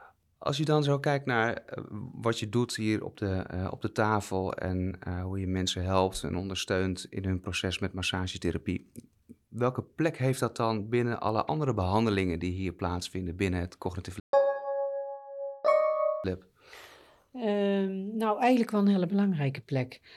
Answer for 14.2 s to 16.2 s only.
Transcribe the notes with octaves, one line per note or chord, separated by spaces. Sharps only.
C#5 G#5
D5 D#5 C#6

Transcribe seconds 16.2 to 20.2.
Lab? Ehm, nou, eigenlijk wel een hele belangrijke plek.